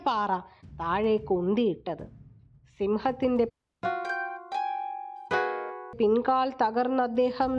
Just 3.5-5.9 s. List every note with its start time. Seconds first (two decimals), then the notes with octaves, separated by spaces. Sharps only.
3.83 F4 F#4
4.05 G5 G6
4.52 G5 G#5
5.31 A#3 D#4 F#4 G#4 B4